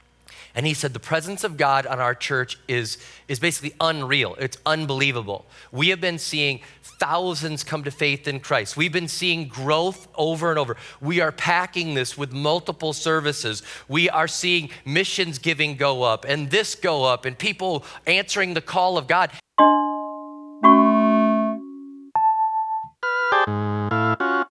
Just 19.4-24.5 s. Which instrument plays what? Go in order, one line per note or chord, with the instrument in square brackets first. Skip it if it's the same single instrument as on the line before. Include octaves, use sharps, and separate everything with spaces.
[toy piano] D4 D#5 C6
[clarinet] A3 [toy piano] C#4 F#4 C#6
[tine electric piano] A5
[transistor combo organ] B4 F6
G4 G#4 C5 D5 G5 A5
G#2
A2 E4 F5
C#4 F4 F#4